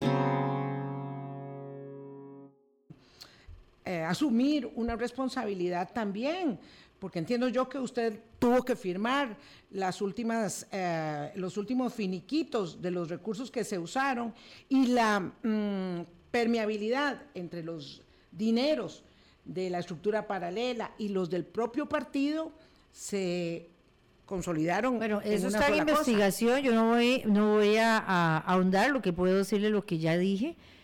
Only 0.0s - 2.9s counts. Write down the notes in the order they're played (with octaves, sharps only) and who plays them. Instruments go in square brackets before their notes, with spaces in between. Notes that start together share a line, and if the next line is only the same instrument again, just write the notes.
[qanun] C#3 F#3 B3 C4